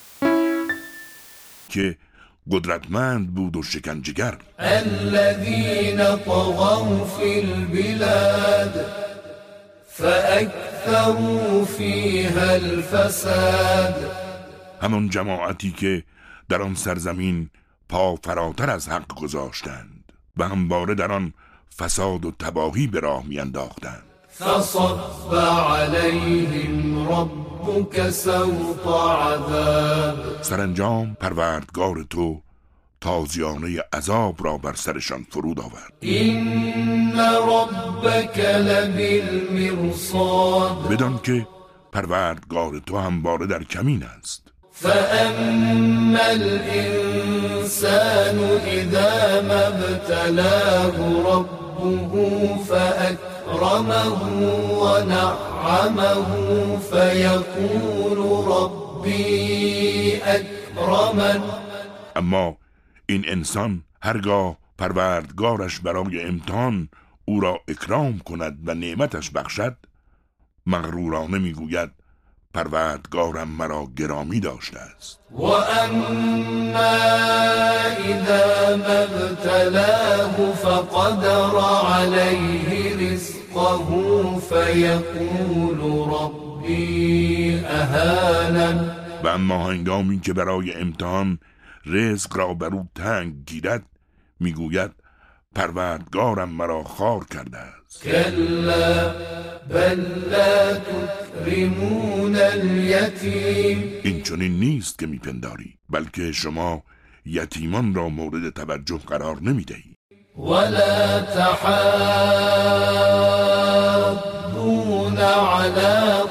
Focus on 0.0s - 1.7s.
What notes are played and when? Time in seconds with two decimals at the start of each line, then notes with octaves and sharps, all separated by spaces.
0.22 C#4 E4
0.69 A6